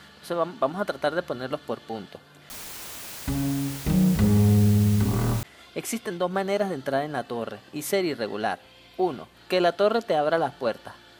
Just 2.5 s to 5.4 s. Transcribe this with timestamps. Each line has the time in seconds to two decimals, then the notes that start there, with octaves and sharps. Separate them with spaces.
3.28 C#3
3.86 D#3 F#3
4.15 F2 G#2
5.00 D#1